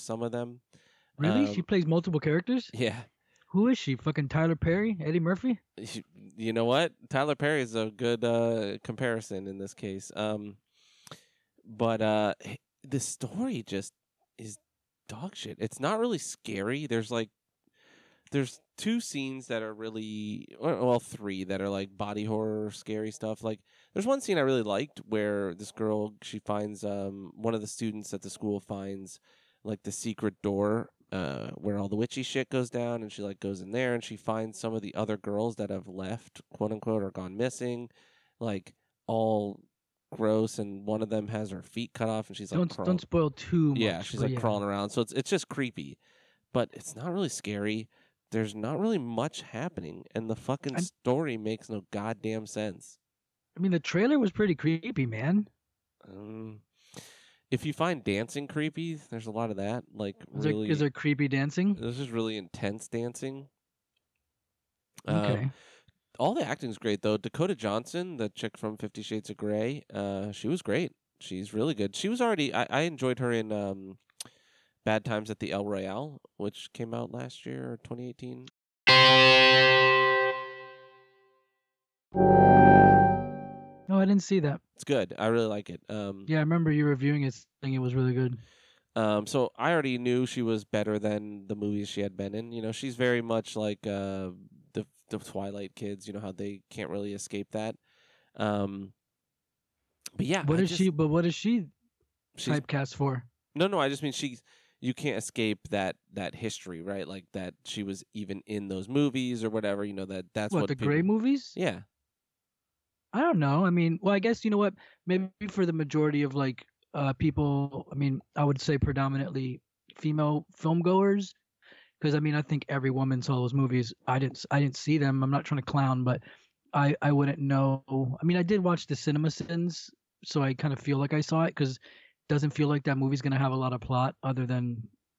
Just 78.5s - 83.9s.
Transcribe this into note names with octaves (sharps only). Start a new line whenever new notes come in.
G4 C5
G1 F#3 G5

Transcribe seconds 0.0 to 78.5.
some of them. Really, Um, she plays multiple characters. Yeah. Who is she? Fucking Tyler Perry, Eddie Murphy. You know what? Tyler Perry is a good uh comparison in this case. Um but uh the story just is dog shit. It's not really scary. There's like there's two scenes that are really well three that are like body horror scary stuff like there's one scene i really liked where this girl she finds um one of the students at the school finds like the secret door uh where all the witchy shit goes down and she like goes in there and she finds some of the other girls that have left quote unquote or gone missing like all gross and one of them has her feet cut off and she's like don't don't spoil too much. yeah, she's like crawling around. So it's it's just creepy, but it's not really scary. There's not really much happening, and the fucking I'm- story makes no goddamn sense. I mean, the trailer was pretty creepy, man. Um, if you find dancing creepy, there's a lot of that. Like Is, really, there, is there creepy dancing? this is really intense dancing. Um, Okay. all the acting's great though. Dakota Johnson, the chick from Fifty Shades of Grey, uh, she was great. She's really good. She was already. I, I enjoyed her in um, Bad Times at the El Royale, which came out last year 2018.